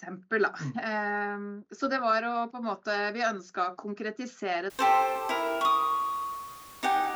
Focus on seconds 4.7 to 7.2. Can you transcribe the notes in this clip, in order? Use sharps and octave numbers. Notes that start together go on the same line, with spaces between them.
G4 A4 C5
E4 A#4
C#6 D#6
D#4 G4 F#5 G#5